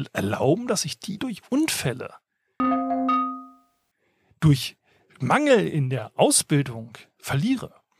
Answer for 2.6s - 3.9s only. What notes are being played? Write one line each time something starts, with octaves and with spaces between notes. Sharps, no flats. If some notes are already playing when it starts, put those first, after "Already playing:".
Already playing: C4 D#6
F5
F5
D#6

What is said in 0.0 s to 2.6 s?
erlauben, dass ich die durch Unfälle,